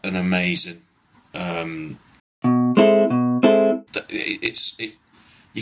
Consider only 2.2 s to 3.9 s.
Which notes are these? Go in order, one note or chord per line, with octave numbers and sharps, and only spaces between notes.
B2
G#3 C4 E4 A4
B2
G#3 C4 E4 A4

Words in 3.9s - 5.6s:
it's it, you